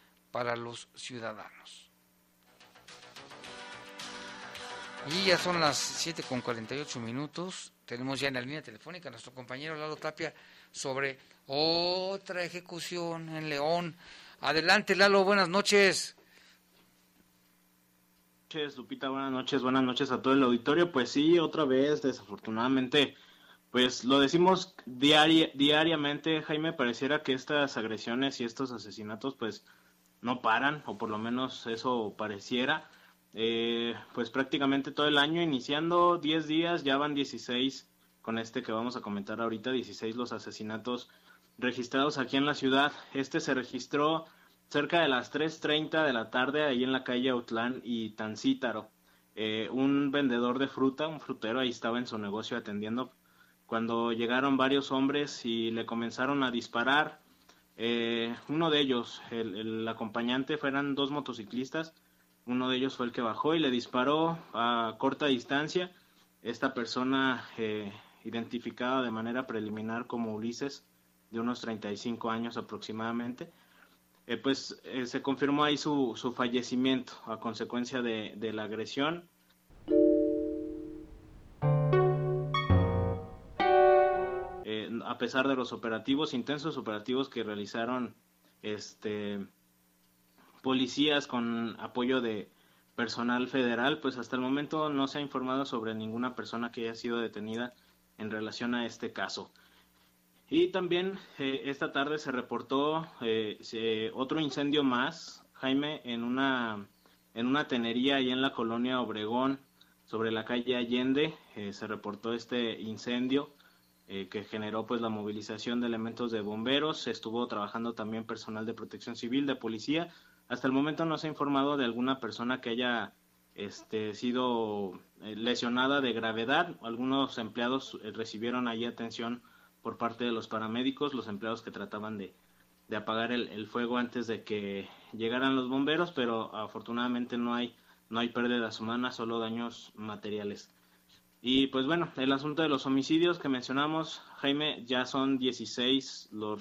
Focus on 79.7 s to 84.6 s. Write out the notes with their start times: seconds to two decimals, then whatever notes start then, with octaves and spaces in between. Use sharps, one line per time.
79.88 D#4 F4 A4 D5
81.62 D3 C4
81.93 F#4
82.54 C#6 D#6 A#6
82.70 A#1 F#2
83.60 F#4 G4 D5 F#5
84.14 C3 F#3